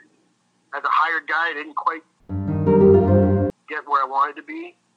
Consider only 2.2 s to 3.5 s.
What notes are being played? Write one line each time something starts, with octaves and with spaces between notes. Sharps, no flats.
G2
D#3
G3 A#4
G2 G4
F4
G2 C5
G2